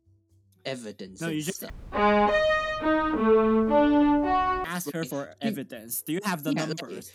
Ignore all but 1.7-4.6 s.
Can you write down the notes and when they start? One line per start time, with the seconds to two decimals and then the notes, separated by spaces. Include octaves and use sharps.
1.95 G#3
2.31 D#5
2.81 D#4
3.17 A3
3.69 D4
4.25 F#4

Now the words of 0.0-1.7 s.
evidence. No, you just stuff.